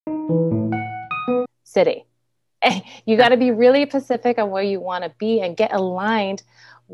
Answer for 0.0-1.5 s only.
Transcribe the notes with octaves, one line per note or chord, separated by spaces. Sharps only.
D#4
E3
A2
F#5
D#6
B3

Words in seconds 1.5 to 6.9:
city. You got to be really specific on where you want to be and get aligned